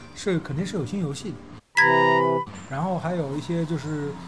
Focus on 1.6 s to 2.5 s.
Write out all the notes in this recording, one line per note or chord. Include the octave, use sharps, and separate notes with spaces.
C3 E3 A#5 B5 G#6 B6